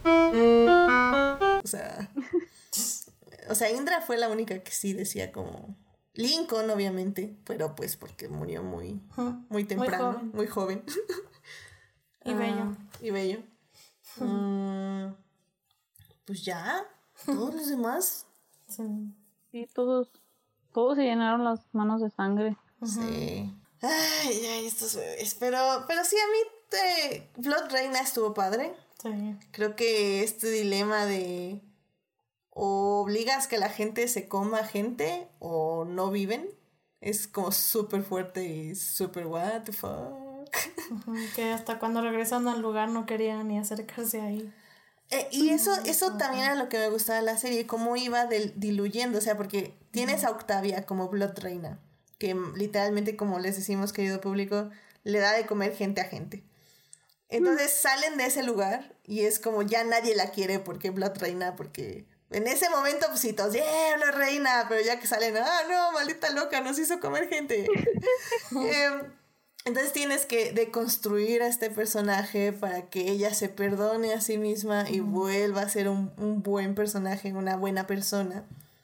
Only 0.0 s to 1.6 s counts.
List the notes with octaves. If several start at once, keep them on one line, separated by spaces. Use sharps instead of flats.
E4
A#3
F4
B3
C#4
G4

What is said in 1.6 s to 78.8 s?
O sea. o sea, Indra fue la única que sí decía como. Lincoln, obviamente, pero pues porque murió muy, muy temprano, muy joven. y bello. Ah, y bello. Mm, pues ya, todos los demás. Sí. todos, todos se llenaron las manos de sangre. Sí. Ay, ay, estos bebés. Pero, pero sí, a mí te... Blood Reina estuvo padre. Sí. Creo que este dilema de o obligas que la gente se coma gente o no viven es como súper fuerte y súper what the fuck. que hasta cuando regresan al lugar no querían ni acercarse ahí. Eh, y eso, eso también era lo que me gustaba de la serie, cómo iba diluyendo, o sea, porque tienes a Octavia como Blood Reina, que literalmente, como les decimos, querido público, le da de comer gente a gente. Entonces salen de ese lugar y es como ya nadie la quiere porque Blood Reina, porque en ese momento, pues sí, todos, yeah, una reina, pero ya que salen, ah, no, maldita loca, nos hizo comer gente. Em, entonces tienes que deconstruir a este personaje para que ella se perdone a sí misma y vuelva a ser un, buen personaje, una buena persona.